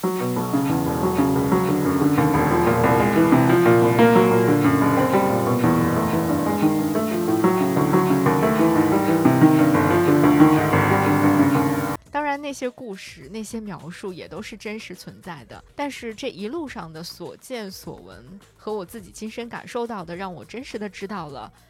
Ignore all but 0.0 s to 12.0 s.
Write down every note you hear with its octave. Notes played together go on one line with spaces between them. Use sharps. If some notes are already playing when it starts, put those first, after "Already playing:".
F#3
B2
B1
C#3
E2
E1
F#3
C#3
C#2
F#3
D3
F#2
D3
D#2
E1
F3
A#2
C2
G#3
E3
C3
F3
A#2
C2
A#3
F#3
A#2
D3
F#2
F#1
C4
G3
A#2
B2
E2
F#1
A3
E3
G2
G#3
D#3
G2
A3
F3
A2
F#3
C#3
D2
F#3
C#3
D#2
A3
E3
G#2
G3
E3
C3
D#3
G2
G1
F3
D3
D2
D#3
G#2
G#1
G3
D3
G2
C#3
D#2